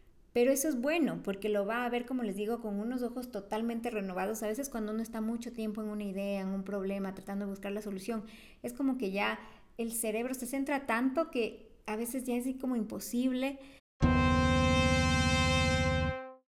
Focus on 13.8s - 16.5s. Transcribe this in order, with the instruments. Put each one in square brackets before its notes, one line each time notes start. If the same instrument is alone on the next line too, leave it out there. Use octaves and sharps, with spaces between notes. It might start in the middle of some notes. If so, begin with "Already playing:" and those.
[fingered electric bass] F#1 D#2 B3 [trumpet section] C4 C5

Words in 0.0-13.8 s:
pero eso es bueno porque lo va a ver, como les digo, con unos ojos totalmente renovados. A veces cuando uno está mucho tiempo en una idea, en un problema, tratando de buscar la solución, es como que ya el cerebro se centra tanto que a veces ya es como imposible